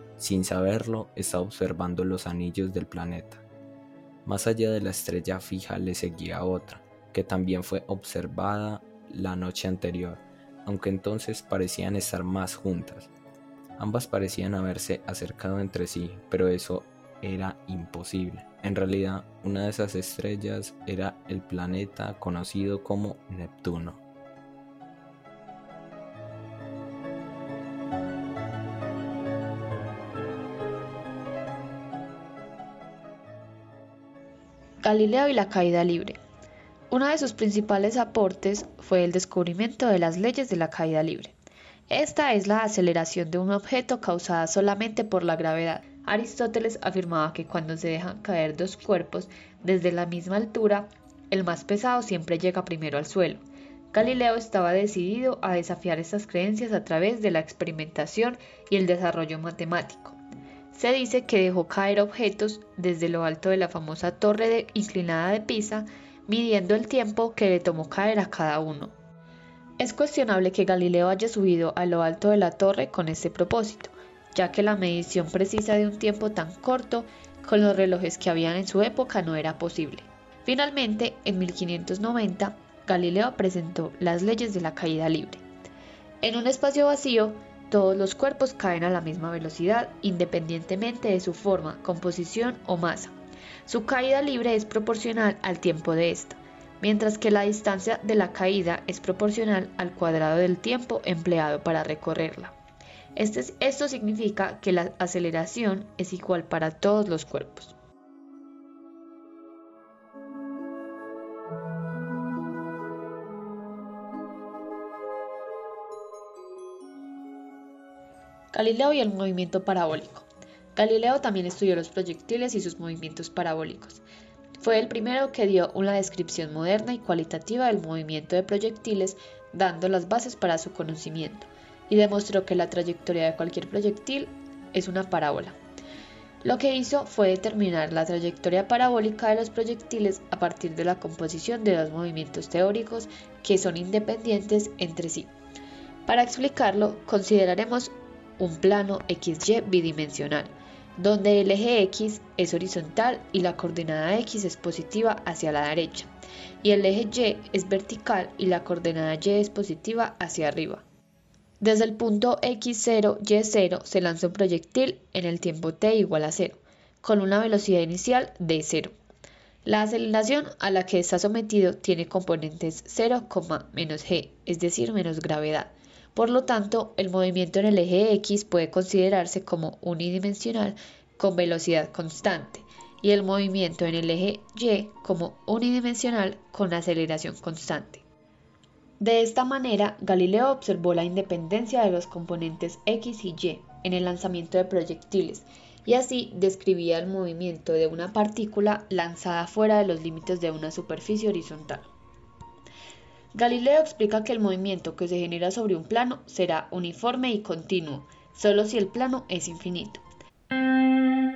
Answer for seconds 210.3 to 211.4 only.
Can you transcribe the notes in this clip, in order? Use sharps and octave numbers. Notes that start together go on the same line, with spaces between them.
C4